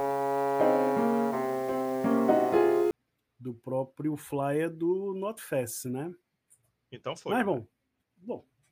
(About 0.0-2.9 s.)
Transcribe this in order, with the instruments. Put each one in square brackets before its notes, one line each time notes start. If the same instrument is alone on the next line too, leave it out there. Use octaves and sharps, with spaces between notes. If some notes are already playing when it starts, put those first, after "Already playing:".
Already playing: [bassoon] C#3
[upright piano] C4 D#4
A#3
[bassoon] C3 [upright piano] C4
[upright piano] C4
A#3 C#4
D#4 F#4
F4 G#4